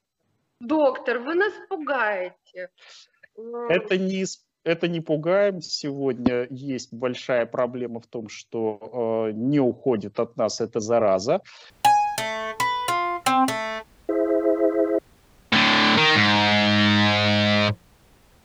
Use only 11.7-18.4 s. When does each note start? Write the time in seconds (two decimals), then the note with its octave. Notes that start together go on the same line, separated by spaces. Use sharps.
11.85 G#5
12.18 A3
12.60 B4
12.88 F4
13.26 C4
13.48 A3
14.09 E4 G#4 C5 E5
15.53 A2 D3
15.97 D#3
16.15 G#2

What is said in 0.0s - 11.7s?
Доктор, вы нас пугаете. Это не, это не пугаем. Сегодня есть большая проблема в том, что э, не уходит от нас эта зараза.